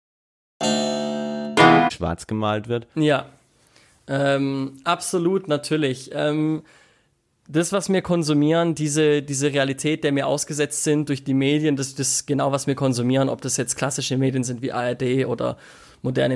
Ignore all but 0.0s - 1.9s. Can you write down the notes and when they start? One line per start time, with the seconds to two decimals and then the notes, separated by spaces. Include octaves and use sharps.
0.61 D2 D#4
1.57 C3 E3 G#3 B3 F4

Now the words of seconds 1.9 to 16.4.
schwarz gemalt wird? Ja, ähm, absolut, natürlich. Ähm, das, was wir konsumieren, diese, diese Realität, der wir ausgesetzt sind durch die Medien, das ist genau, was wir konsumieren, ob das jetzt klassische Medien sind wie ARD oder moderne